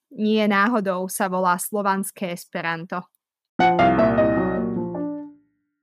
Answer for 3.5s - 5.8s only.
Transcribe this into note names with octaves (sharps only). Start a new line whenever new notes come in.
F3 F#5
C2 F5
A#2 E5
C2 D#5
F#3
A#2
F3
D4